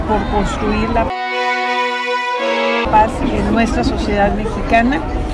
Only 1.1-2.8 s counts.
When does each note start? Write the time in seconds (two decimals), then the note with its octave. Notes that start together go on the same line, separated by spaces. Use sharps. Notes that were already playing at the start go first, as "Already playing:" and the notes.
Already playing: B3 F#4
1.30 B4
1.65 B4
2.36 A#3 E4 G#4 C#5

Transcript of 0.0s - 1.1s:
por construir la